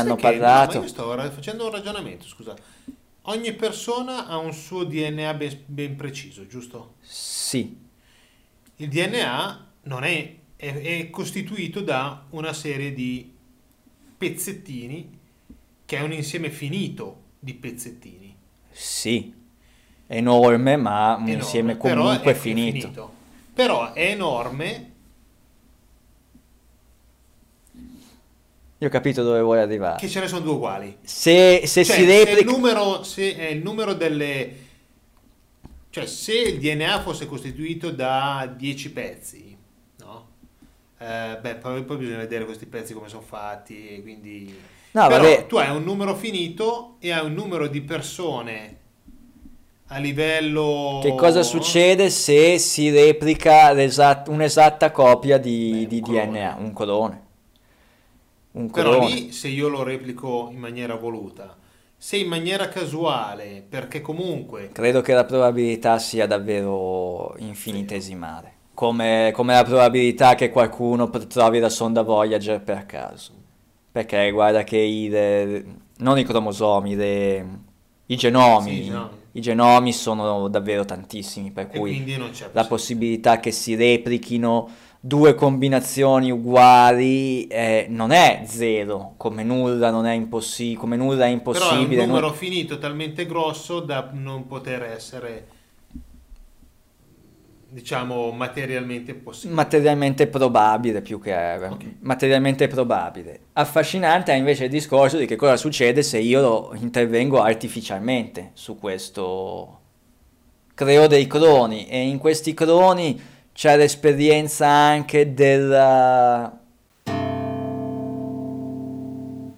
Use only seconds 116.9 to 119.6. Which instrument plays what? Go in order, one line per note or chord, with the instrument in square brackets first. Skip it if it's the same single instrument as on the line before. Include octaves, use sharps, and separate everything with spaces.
[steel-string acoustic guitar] G2 C3 A3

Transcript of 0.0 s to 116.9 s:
hanno che- no, parlato. ma io sto facendo un ragionamento, scusa. Ogni persona ha un suo DNA ben, ben preciso, giusto? Sì, Il DNA non è, è, è costituito da una serie di pezzettini che è un insieme finito di pezzettini. sì, enorme, ma un Enorme, insieme però comunque è finito. Però è enorme, Io ho capito dove vuoi arrivare. che ce ne sono due uguali. Se, se Cioè, si se il replica... numero, se è il numero delle... Cioè, se il DNA fosse costituito da 10 pezzi, no? Eh, beh, poi, poi bisogna vedere questi pezzi come sono fatti, quindi... No, Però vabbè. tu hai un numero finito e hai un numero di persone a livello... Che cosa succede se si replica un'esatta copia di, Beh, un di. DNA? Un clone. Un Però clone. lì, se io lo replico in maniera voluta, se in maniera casuale, perché comunque... Credo che la probabilità sia davvero infinitesimale. Come, come la probabilità che qualcuno trovi la sonda Voyager per caso. Perché guarda che i, le- non i cromosomi, le- i genomi, Sì, i genomi. i genomi sono davvero tantissimi, per cui la possibilità che si replichino due combinazioni uguali eh, non è zero, come nulla non è impossibile, come nulla è Però è un impossibile. numero non- finito talmente grosso da non poter essere, diciamo, materialmente possibile. materialmente probabile più che Ok. materialmente probabile. Affascinante è invece il discorso di che cosa succede se io intervengo artificialmente su questo creo dei cloni e in questi cloni c'è l'esperienza anche della-